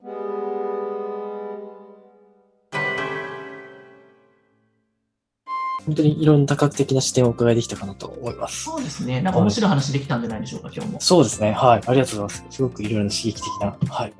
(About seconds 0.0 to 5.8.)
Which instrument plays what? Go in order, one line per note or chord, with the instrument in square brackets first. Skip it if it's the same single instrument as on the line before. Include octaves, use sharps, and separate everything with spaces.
[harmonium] G3 G#3 B3
[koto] A2 C3 D#3 G3 B4 F#5
A3 C#4 G4 C5
[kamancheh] C6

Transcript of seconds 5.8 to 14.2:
本当にいろんな多角的な視点をお伺いできたかなと思います。そうですね。なんか面白い話できたんじゃないでしょうか、今日も。そうですね。はい。ありがとうございます。すごくいろいろな刺激的な、はい。